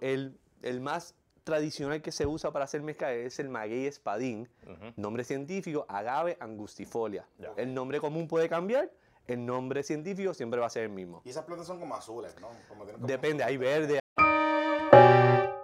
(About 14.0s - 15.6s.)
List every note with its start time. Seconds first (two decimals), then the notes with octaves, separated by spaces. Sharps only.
14.18 D#4 D5 D#6 D7
14.93 B2 G4 C#5 D5 G#5